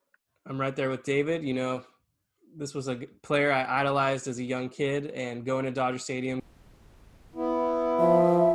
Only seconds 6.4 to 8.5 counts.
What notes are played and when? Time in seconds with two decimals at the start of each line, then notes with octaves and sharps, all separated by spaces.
7.35 B3 E4
7.99 F3 E5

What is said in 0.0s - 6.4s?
I'm right there with David. You know, this was a player I idolized as a young kid, and going to Dodger Stadium,